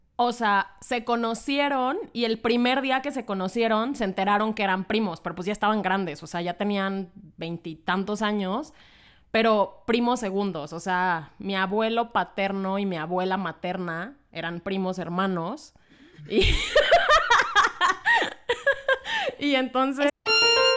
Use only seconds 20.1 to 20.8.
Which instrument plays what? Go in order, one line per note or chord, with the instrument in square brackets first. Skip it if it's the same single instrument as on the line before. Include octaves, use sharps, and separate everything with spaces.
[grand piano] A4 [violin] F6
[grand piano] A#4
C5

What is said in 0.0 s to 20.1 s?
O sea, se conocieron y el primer día que se conocieron se enteraron que eran primos, pero pues ya estaban grandes, o sea, ya tenían veintitantos años, pero primos segundos, o sea, mi abuelo paterno y mi abuela materna eran primos hermanos. Y Y entonces.